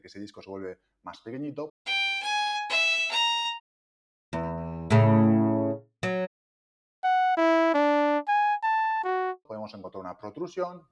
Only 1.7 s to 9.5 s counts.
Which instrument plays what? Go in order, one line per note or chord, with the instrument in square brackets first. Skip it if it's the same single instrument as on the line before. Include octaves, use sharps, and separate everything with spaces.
[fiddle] G5
G#5
E5
A#5
[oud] E2
A2 C#3
F#3
[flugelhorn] F#5
E4
D4
G#5
A5
F#4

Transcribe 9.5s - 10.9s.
Podemos encontrar una protrusión,